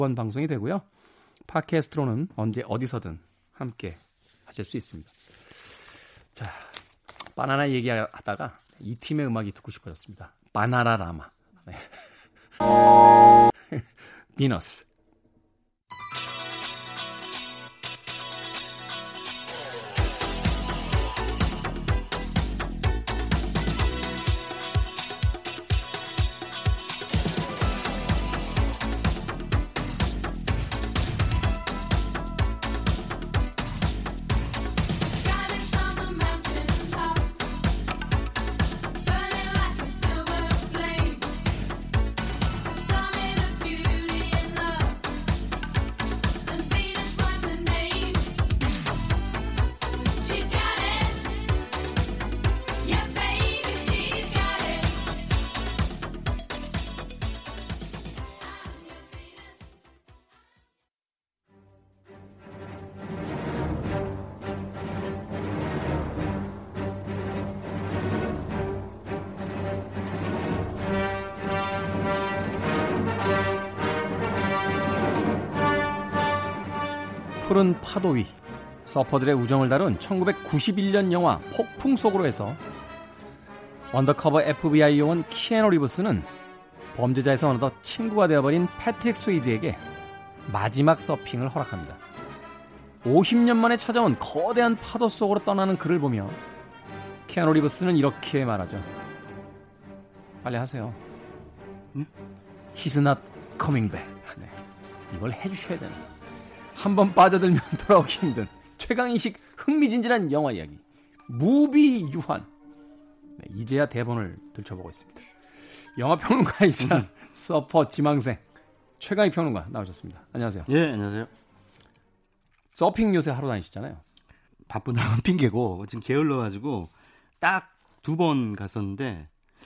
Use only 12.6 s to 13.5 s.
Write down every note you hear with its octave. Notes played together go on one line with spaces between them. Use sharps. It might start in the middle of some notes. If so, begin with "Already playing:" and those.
Already playing: A#2 G#3 D#4 G#4
G#5
A#5
G#5
G#5